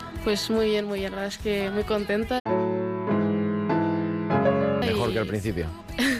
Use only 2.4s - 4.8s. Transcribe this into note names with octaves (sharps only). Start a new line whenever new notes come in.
A2 F#3 A5
G#2 E3 G#3
G#2 E3 G#3 A5
F#2 C#3 G#3 G#5
C#5
D5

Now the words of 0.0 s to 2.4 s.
Pues muy bien, muy bien. La verdad es que muy contenta.